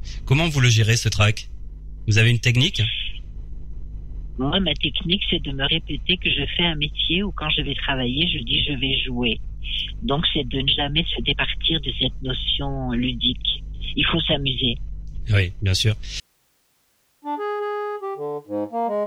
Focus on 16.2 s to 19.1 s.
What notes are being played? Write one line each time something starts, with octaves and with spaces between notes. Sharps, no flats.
D4
G#4
G#4
G4
D3
G#2
A#3
G#3